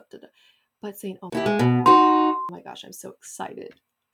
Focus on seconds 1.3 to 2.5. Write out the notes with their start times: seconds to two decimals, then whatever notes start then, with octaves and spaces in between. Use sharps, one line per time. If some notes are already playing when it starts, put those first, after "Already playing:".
1.32 D#2 E4 G4
1.46 G#3
1.59 B2
1.86 D#4 F#4 C6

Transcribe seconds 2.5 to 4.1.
my gosh, I'm so excited.